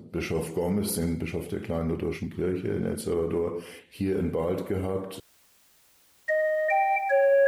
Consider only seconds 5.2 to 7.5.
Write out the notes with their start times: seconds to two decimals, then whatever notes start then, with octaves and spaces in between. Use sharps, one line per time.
6.28 D#5
6.70 G5
7.09 C#5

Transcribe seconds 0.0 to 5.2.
Bischof Gomez, den Bischof der kleinen lutherischen Kirche in El Salvador, hier in Bald gehabt